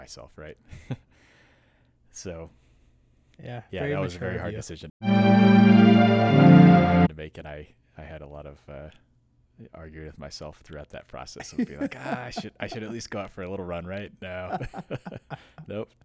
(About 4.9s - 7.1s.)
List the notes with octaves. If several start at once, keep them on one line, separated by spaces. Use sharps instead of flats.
A2 G3 G5
F5
F2 D3 F3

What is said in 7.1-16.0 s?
to make, and I I had a lot of uh, arguing with myself throughout that process of being like, ah, I should I should at least go out for a little run, right? No, nope,